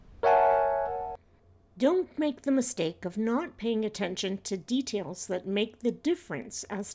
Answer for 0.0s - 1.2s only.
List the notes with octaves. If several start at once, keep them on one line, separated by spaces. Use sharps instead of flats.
A#4 C#5 E5 F#5 G#5 A5